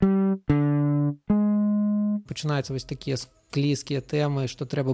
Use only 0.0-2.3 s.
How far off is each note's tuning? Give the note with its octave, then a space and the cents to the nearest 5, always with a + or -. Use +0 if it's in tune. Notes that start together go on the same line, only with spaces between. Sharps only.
G3 -20
D3 -15
G#3 +5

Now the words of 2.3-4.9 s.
пачынаюцца вось такія склізкія тэмы што трэба